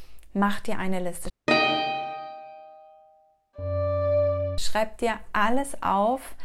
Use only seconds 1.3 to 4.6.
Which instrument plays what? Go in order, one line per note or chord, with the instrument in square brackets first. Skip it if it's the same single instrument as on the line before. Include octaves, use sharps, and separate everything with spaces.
[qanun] D#5 G5
[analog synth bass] F#2 [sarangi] D5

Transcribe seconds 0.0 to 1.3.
mach dir eine Liste.